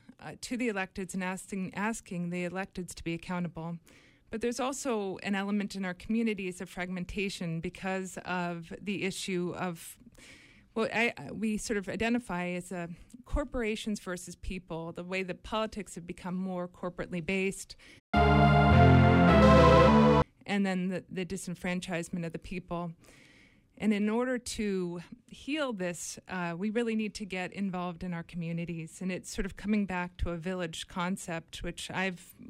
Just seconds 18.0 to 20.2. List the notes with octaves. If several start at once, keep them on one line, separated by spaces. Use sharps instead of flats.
D2 D3 G#3 F5
F5
F2 C3 F3 A3 F5
D2 C3 E3 G#3 E5
C5
B4
D2 D3 A3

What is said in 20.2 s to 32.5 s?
and then the, the disenfranchisement of the people. And in order to heal this, uh, we really need to get involved in our communities. And it's sort of coming back to a village concept, which I've